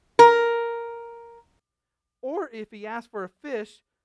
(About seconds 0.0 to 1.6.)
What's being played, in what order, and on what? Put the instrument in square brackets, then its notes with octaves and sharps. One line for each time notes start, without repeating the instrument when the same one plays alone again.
[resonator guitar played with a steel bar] A#4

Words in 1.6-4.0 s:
Or if he asks for a fish,